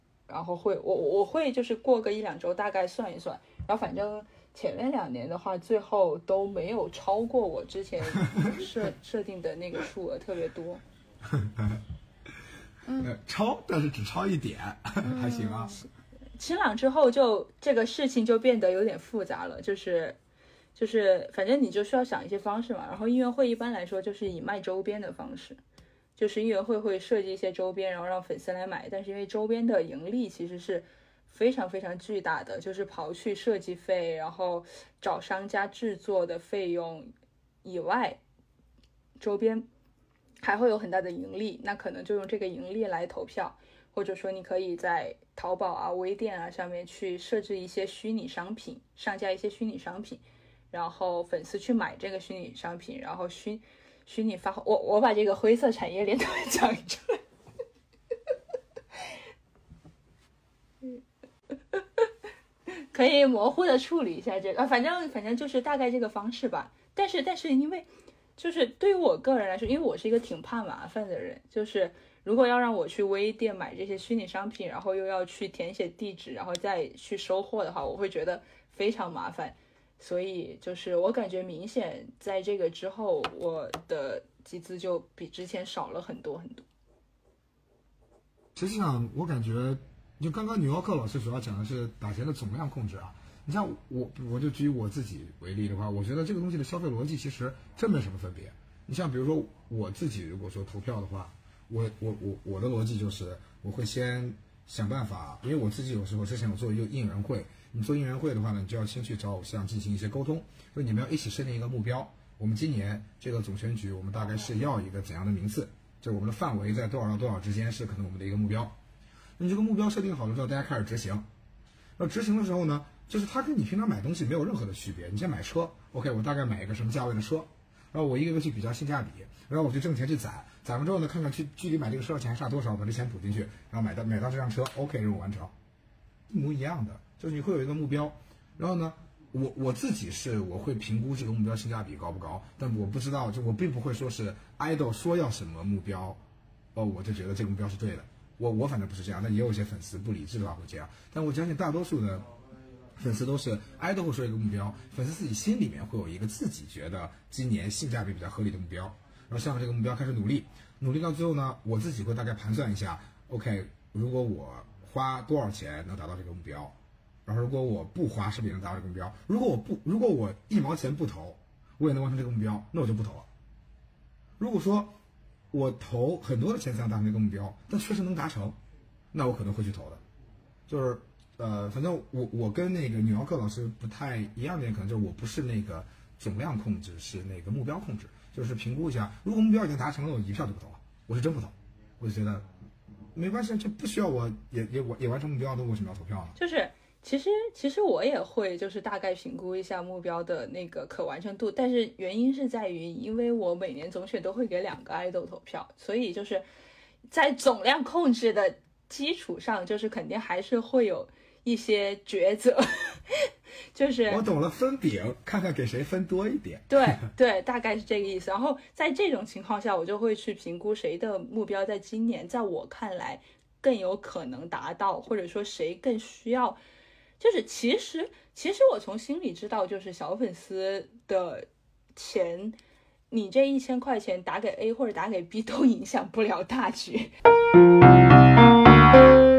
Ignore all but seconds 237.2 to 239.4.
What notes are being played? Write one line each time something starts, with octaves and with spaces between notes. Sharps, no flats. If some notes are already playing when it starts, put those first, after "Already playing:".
A#4
F3
C2
C2
A#3
D2
C4